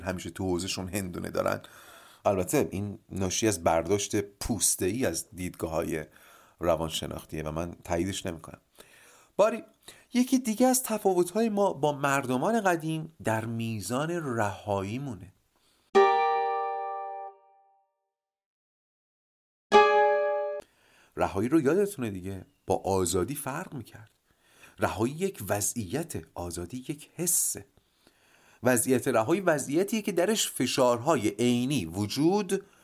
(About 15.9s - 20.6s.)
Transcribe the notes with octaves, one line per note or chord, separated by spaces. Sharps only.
G4 A#4 D5
G#4 D5 G#5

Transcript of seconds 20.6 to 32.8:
رهایی رو یادتونه دیگه؟ با آزادی فرق می‌کرد. رهایی یک وضعیت آزادی یک حسه. وضعیت رهایی وضعیتیه که درش فشارهای عینی وجود